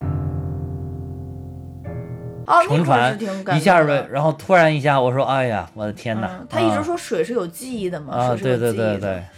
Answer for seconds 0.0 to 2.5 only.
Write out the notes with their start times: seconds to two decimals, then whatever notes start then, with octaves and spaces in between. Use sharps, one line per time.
0.01 G1 F2 C3 D#3 A#5 E6
1.84 E1 A#2 G#4 D5 C7 C#7